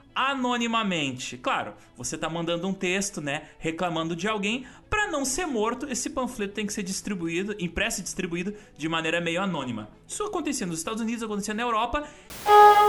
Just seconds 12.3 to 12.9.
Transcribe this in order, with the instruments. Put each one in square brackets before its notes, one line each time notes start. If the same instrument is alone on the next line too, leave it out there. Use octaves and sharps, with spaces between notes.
[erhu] G#4